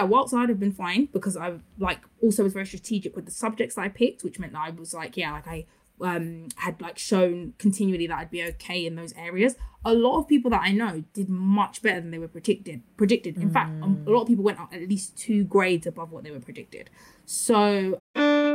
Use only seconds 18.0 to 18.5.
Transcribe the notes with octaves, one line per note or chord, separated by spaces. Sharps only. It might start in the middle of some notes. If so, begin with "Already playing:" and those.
D4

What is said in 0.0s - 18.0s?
whilst i'd have been fine because i like also was very strategic with the subjects that i picked which meant that i was like yeah like i um had like shown continually that i'd be okay in those areas a lot of people that i know did much better than they were predicted predicted in fact um, a lot of people went up at least two grades above what they were predicted so